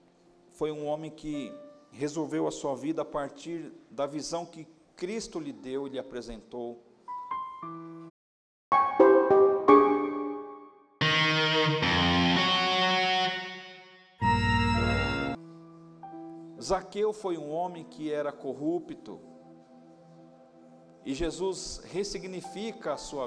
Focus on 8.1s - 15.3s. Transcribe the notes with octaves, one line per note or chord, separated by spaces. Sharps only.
G5 G#5 C#6
E4 G4 C5 B5
G4 D#5
D4 G#4 C#6 D6
D#3
F2
F#4 C#5
A#1 G2 A#2 A#3 A#5 E6
C#2 F5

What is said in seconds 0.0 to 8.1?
foi um homem que resolveu a sua vida a partir da visão que Cristo lhe deu e lhe apresentou.